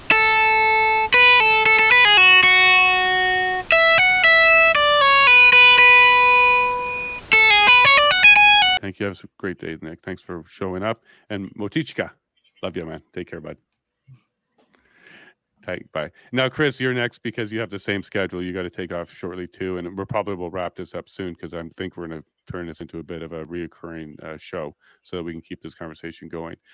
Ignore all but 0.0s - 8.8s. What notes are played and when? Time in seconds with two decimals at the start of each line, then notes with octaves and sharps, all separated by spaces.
0.11 A4
1.14 B4
1.40 A4
1.66 A4
1.79 A4
1.92 B4
2.05 G#4
2.17 F#4
2.43 F#4
3.72 E5
3.98 F#5
4.24 E5
4.75 D5
5.01 C#5
5.27 B4
5.53 B4
5.78 B4
7.33 A4
7.50 G#4
7.67 B4
7.85 C#5
7.97 D5
8.11 F#5
8.23 G#5
8.36 G#5
8.62 F#5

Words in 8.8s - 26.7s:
Thank you. Have a great day, Nick. Thanks for showing up. And Motycka, love you, man. Take care, bud. Take, bye. Now, Chris, you're next because you have the same schedule. You got to take off shortly too, and we probably will wrap this up soon because I think we're going to turn this into a bit of a reoccurring uh, show so that we can keep this conversation going.